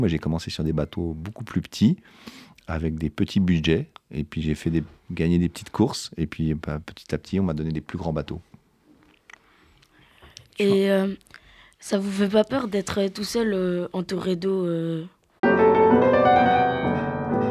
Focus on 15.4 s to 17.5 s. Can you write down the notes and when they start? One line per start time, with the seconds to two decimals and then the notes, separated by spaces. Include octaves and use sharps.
15.43 F#1 F#2 F#3 A3 C4 G4
15.59 A4
15.75 A4
15.90 E2 B2 G3 C4 B4
16.02 C5
16.13 D5
16.25 F#5
16.36 E2 C3 F#3 B3 G5
16.46 F#5
16.56 G5
16.83 F#1 E2 D3
17.29 A2 G3 B3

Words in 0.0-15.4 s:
Moi j'ai commencé sur des bateaux beaucoup plus petits, avec des petits budgets, et puis j'ai fait des, gagner des petites courses, et puis bah, petit à petit on m'a donné des plus grands bateaux. Et euh, ça vous fait pas peur d'être tout seul euh, entouré d'eau euh,